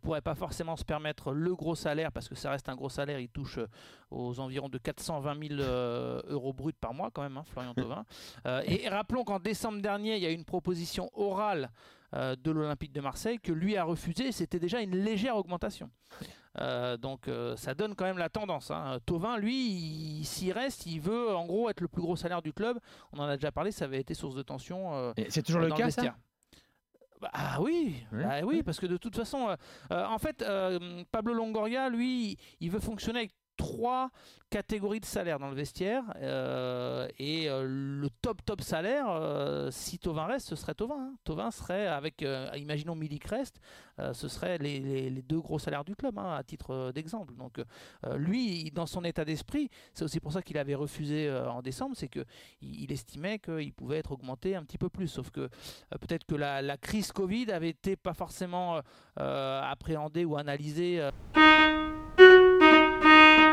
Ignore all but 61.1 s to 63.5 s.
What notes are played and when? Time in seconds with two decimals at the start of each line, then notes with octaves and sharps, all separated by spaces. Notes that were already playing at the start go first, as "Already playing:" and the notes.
61.36 D#4
62.19 F#4
62.61 D#4
63.03 D#4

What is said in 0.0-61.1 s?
pourrait pas forcément se permettre le gros salaire, parce que ça reste un gros salaire. Il touche aux environs de 420 000 euros bruts par mois, quand même, hein, Florian Thauvin. et rappelons qu'en décembre dernier, il y a eu une proposition orale euh, de l'Olympique de Marseille que lui a refusé. C'était déjà une légère augmentation. Euh, donc euh, ça donne quand même la tendance. Hein. Tovin, lui, s'il reste, il veut en gros être le plus gros salaire du club. On en a déjà parlé, ça avait été source de tension. c'est toujours le cas, ça? Bah, ah oui, bah oui, parce que de toute façon, euh, en fait, euh, Pablo Longoria, lui, il veut fonctionner avec trois catégories de salaire dans le vestiaire euh, et euh, le top top salaire euh, si Tovin reste ce serait Tovin hein. Tovin serait avec imaginons Milik reste ce serait les, deux gros salaires du club hein, à titre d'exemple donc lui dans son état d'esprit c'est aussi pour ça qu'il avait refusé en décembre c'est que il, estimait qu'il pouvait être augmenté un petit peu plus sauf que peut-être que la, la crise Covid avait été pas forcément appréhendée ou analysée